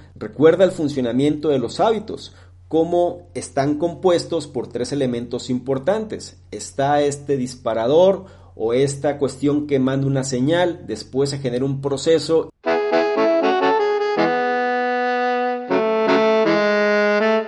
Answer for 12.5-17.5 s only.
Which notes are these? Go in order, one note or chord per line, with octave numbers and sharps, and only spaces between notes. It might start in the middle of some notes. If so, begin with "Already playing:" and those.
B3 E4 G#4
B3 E4 G#4
A3 C#4 E4
A3 C#4 F#4
C#4 F#4 A4
G#4
G#4
E3 G#3 B3
C#3 F#3 A3
C#3 F#3 A3
E3 G#3
A3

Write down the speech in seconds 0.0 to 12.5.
Recuerda el funcionamiento de los hábitos cómo están compuestos por tres elementos importantes. Está este disparador o esta cuestión que manda una señal, después se genera un proceso